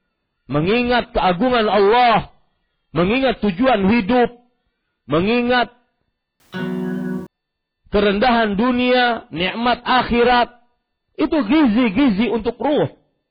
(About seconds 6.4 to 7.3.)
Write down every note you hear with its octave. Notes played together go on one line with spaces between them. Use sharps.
E2 F#3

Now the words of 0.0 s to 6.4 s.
mengingat keagungan Allah, mengingat tujuan hidup, mengingat